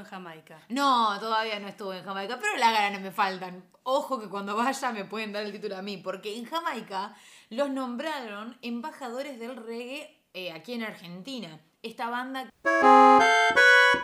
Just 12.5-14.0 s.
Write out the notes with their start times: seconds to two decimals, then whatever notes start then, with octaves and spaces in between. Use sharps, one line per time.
12.66 E4 C#5
12.82 C4 G#4
13.19 A4 F5 G6
13.56 B4 C#5 B5 C#6 F#6